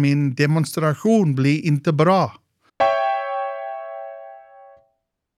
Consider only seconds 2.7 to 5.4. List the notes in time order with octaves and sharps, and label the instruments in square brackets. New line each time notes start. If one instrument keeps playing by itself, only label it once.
[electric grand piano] C#5 E5 G5 C#6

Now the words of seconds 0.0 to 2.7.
min demonstration blev inte bra.